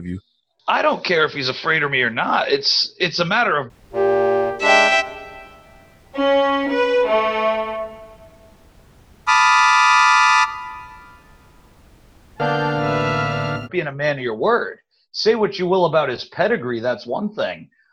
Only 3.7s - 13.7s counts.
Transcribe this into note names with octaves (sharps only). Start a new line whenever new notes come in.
A#2 G4
G#3 D4 E5 G5
C#4
B4
A3
A5 B5 D6 D#6 F6
D3 A#3 B3 D4 F5 A5 G6
A1 B4 E5 F6